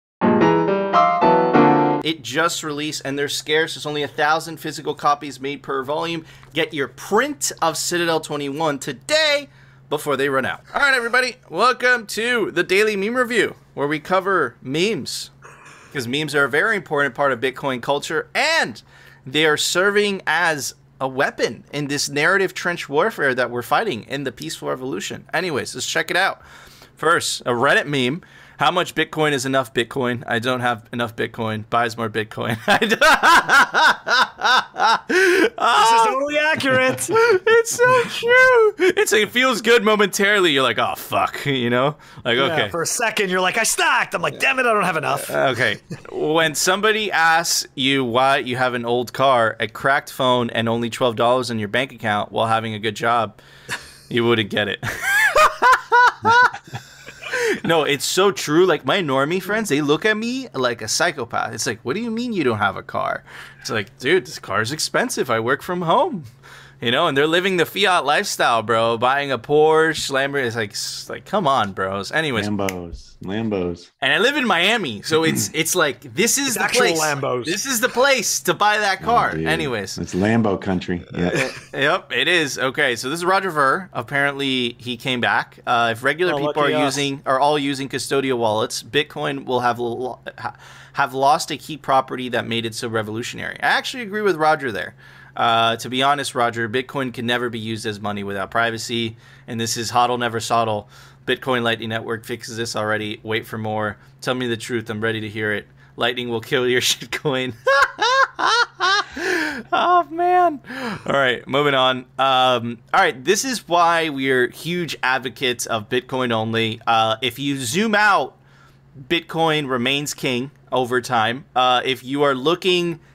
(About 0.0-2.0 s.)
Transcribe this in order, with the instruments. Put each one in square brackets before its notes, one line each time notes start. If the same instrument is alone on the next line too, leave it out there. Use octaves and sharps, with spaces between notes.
[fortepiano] G2 A#2 F3 G#3
E3 G#4 A#5
G3
D#5 F5 C6 D6 E6
E3 F#3 B3 E5 A5
D3 F3 A#3 C4 D4 F#4